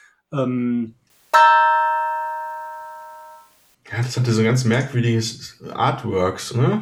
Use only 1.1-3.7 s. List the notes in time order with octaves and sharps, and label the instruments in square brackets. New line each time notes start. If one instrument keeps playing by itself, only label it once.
[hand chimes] D#5 A#5 C6 E6 G6 A6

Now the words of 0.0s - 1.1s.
Ähm,